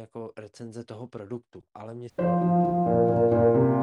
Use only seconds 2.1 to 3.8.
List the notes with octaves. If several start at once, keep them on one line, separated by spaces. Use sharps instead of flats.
F3 C5
F3
F3
A#2
A#2
A#2
C3